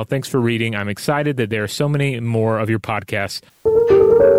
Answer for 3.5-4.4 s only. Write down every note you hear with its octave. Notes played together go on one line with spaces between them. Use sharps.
A4
A#4
G4
A4
A#4
C#5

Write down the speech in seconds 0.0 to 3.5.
Thanks for reading. I'm excited that there are so many more of your podcasts